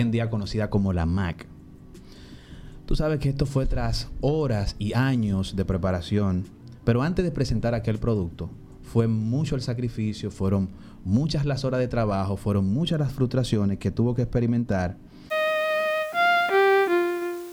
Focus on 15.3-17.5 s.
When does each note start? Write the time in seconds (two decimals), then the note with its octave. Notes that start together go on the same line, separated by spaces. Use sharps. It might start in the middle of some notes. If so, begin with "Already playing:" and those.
Already playing: D#5
16.14 F5
16.51 G4
16.90 F4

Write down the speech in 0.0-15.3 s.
en día conocida como la Mac. Tú sabes que esto fue tras horas y años de preparación, pero antes de presentar aquel producto, fue mucho el sacrificio, fueron muchas las horas de trabajo, fueron muchas las frustraciones que tuvo que experimentar